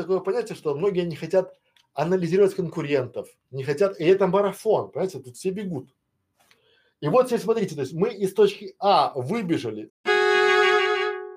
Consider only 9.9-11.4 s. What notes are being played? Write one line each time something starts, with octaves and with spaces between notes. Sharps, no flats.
F#4 G#4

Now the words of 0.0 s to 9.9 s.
такое понятие, что многие не хотят анализировать конкурентов, не хотят, и это марафон, понимаете, тут все бегут. И вот здесь смотрите, то есть мы из точки А выбежали